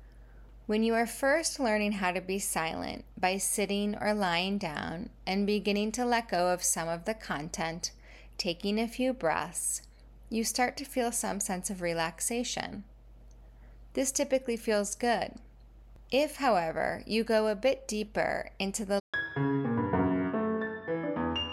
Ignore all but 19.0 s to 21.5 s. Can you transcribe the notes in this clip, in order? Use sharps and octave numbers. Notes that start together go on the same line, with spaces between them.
G#6
C#3
A#2
G2
F#2
A3
A6
E3
D4
E2
F7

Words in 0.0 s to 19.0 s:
When you are first learning how to be silent by sitting or lying down and beginning to let go of some of the content, taking a few breaths, you start to feel some sense of relaxation. This typically feels good. If, however, you go a bit deeper into the